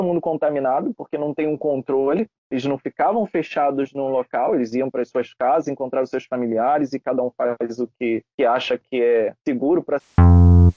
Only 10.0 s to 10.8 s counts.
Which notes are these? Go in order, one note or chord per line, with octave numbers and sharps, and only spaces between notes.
F2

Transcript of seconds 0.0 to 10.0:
mundo contaminado, porque não tem um controle. Eles não ficavam fechados num local, eles iam para as suas casas, encontravam seus familiares, e cada um faz o que, que acha que é seguro para